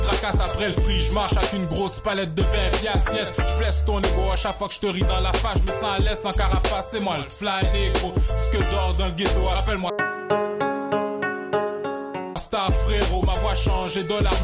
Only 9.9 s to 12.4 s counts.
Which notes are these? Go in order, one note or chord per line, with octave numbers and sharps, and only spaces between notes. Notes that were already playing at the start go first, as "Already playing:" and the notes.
Already playing: G#3
F#4
G#3
C#4
G#3
F#4
G#3
C#4
F#3